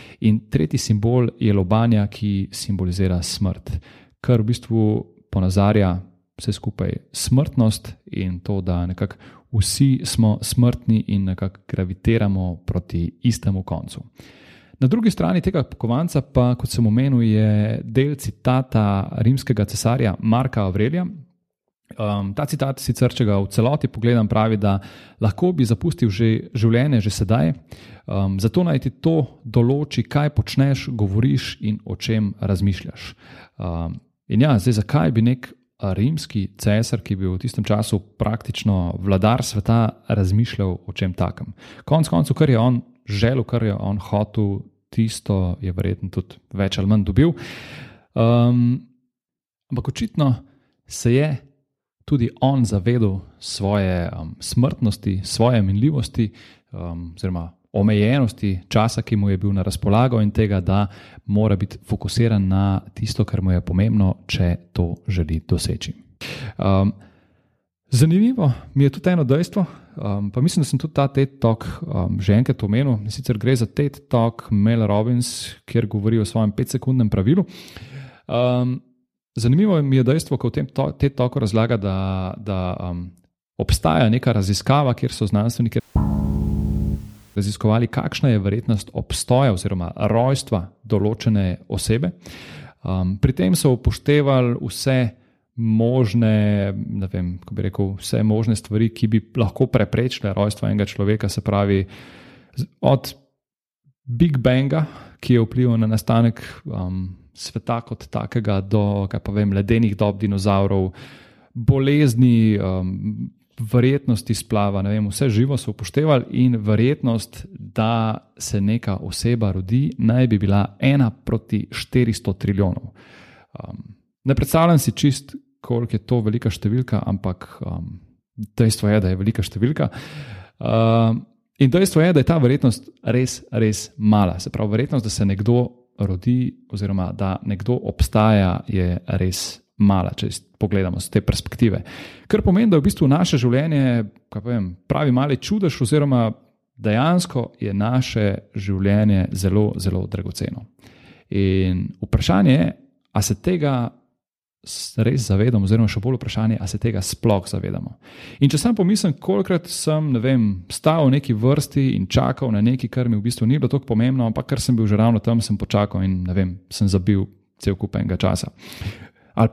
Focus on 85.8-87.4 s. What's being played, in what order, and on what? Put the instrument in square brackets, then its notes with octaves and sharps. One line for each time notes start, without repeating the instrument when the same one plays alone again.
[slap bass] G#1 C#2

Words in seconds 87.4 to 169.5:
raziskovali, kakšna je verjetnost obstoja oziroma rojstva določene osebe. Um, pri tem so upoštevali vse možne, ne vem, kako bi rekel, vse možne stvari, ki bi lahko preprečile rojstvo enega človeka, se pravi, od Big Banga, ki je vplival na nastanek um, sveta kot takega, do vem, ledenih dob dinozaurov, bolezni, um, verjetnosti splava, vem, vse živo so upoštevali in verjetnost, da se neka oseba rodi, naj bi bila ena proti 400 trilijonov. Um, Ne predstavljam si čist, koliko je to velika številka, ampak um, dejstvo je, da je velika številka. Um, in dejstvo je, da je ta verjetnost res, res mala. Se pravi, verjetnost, da se nekdo rodi, oziroma da nekdo obstaja, je res mala, če pogledamo z te perspektive. Kar pomeni, da je v bistvu naše življenje, vem, pravi mali čudež, oziroma dejansko je naše življenje zelo, zelo dragoceno. In vprašanje je, ali se tega res zavedamo, oziroma še bolj vprašanje, ali se tega sploh zavedamo. In če sem pomislil, kolikrat sem vem, stal v neki vrsti in čakal na nekaj, kar mi v bistvu ni bilo tako pomembno, ampak ker sem bil že ravno tam, sem počakal in vem, sem zabil cel kup enega časa. Ali